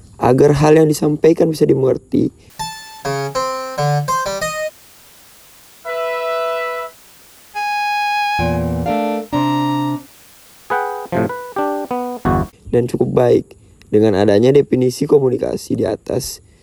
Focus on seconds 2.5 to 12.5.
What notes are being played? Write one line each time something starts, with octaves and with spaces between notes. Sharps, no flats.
A5
C#3
C4
D3
C5
G3
D#5
B4 E5
G#5
E2 A#2 G5
A3 D4 A#4 F5
C3 D4 A#5
G#4 B4 F#5 G5
A2 C3 F3
B4
D4 G4
B3
G1 E2 F#4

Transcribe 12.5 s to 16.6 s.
dan cukup baik. Dengan adanya definisi komunikasi di atas,